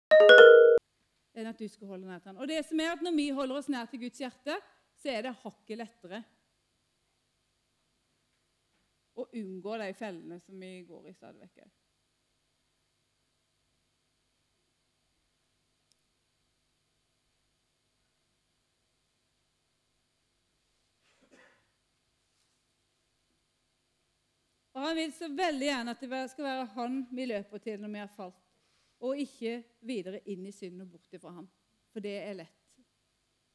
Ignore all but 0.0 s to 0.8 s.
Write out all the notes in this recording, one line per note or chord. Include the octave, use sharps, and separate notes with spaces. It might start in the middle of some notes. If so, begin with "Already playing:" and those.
D#5
G#4
B4
A#4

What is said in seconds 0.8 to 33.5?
enn at du skal holde nær til han. Og det som er at Når vi holder oss nær til Guds hjerte, så er det hakket lettere å unngå de fellene som vi går i stadig vekk. Og Han vil så veldig gjerne at det skal være han vi løper til når vi har falt, og ikke videre inn i synden og bort ifra ham. For det er lett.